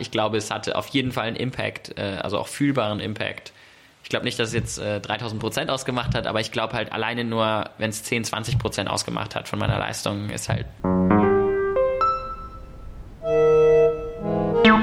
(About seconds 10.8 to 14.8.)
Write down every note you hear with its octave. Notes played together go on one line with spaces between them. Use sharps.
F#2
G#2
G4
C5
E6
D#3 E5
G#2 E3 G#3
A#3 G#4 A#4
A3 E4